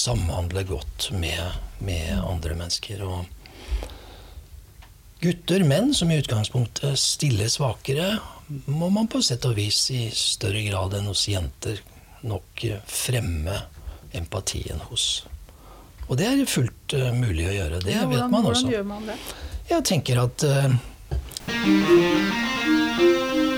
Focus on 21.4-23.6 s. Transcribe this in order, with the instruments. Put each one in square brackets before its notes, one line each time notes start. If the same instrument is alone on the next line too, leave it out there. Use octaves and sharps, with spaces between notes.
[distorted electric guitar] A#3
[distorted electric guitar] G3 [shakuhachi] D#4
[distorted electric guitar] D#3
[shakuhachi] F4
[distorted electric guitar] F3
[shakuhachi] D#4
[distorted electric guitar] G3
A#3
C4
A#3
[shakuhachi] D#4
[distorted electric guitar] C4 [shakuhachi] F4
[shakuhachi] D#4